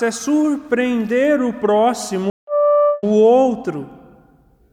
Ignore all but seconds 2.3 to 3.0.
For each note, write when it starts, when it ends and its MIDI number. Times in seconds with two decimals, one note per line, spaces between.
2.50 2.94 74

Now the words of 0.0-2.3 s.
é surpreender o próximo,